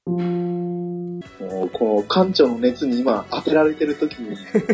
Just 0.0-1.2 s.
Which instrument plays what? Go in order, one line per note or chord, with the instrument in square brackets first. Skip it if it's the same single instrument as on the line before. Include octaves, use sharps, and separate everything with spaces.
[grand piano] F3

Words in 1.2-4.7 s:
もう、この館長の熱に今当てられてる時に、